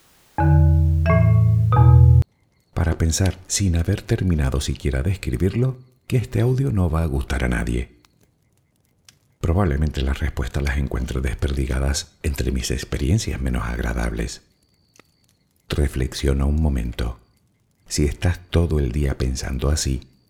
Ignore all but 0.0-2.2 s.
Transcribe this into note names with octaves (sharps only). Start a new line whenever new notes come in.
E2 D3
A2 E3 E5
E2 B2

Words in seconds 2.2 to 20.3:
Para pensar, sin haber terminado siquiera de escribirlo, que este audio no va a gustar a nadie. Probablemente las respuestas las encuentre desperdigadas entre mis experiencias menos agradables. Reflexiona un momento. Si estás todo el día pensando así,